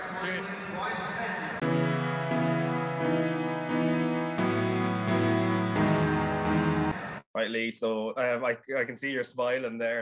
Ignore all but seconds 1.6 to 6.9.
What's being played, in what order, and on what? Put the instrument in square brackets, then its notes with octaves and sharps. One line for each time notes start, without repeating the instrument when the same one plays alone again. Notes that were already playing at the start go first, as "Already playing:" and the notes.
[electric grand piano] C#3 E3 B3 E4
C#3 E3 B3 E4
E3 B3 D#4
E3 B3 D#4
A2 F#3 B3 E4
A2 F#3 B3 E4
E2 D#3 G#3 D#4
E2 D#3 G#3 D#4